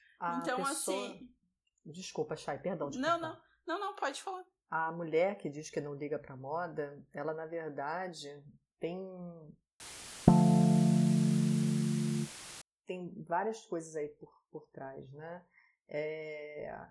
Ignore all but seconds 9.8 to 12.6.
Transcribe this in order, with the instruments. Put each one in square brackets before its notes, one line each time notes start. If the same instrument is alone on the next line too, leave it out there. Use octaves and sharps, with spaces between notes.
[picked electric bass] D3 F3 A3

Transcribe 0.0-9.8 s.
A então, pessoa... assim. Desculpa, Chay, perdão. De não, não, não, não, pode falar. A mulher que diz que não liga para moda, ela na verdade tem,